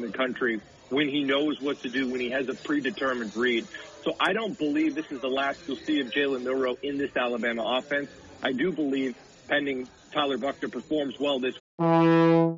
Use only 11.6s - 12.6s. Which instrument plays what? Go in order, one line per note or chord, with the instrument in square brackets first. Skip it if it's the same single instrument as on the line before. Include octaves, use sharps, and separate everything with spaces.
[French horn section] E3